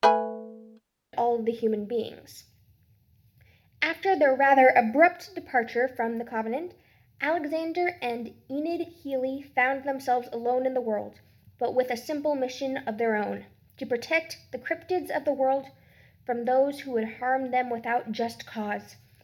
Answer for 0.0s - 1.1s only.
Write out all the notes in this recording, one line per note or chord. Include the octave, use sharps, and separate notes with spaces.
A3 B4 G#5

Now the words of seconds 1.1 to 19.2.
all of the human beings. After their rather abrupt departure from the Covenant, Alexander and Enid Healy found themselves alone in the world, but with a simple mission of their own to protect the cryptids of the world from those who would harm them without just cause.